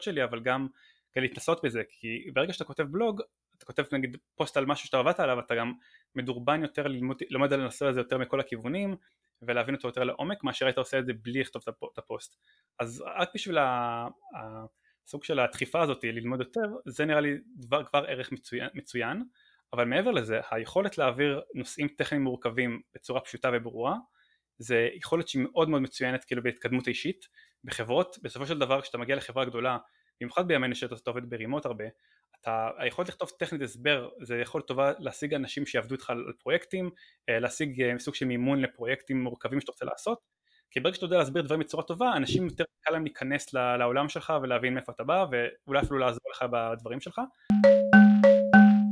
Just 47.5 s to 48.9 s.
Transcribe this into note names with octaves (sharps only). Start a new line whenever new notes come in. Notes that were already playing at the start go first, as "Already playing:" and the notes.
Already playing: G#3
C#5
G#3
C#5
G#3